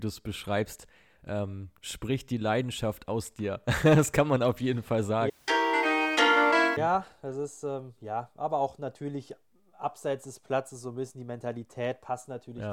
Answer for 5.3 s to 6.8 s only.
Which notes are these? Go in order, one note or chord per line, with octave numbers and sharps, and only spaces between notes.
E4 G4 A#4 C#5
D4
D#4
A#3 C#4 D4 F4
D4
E4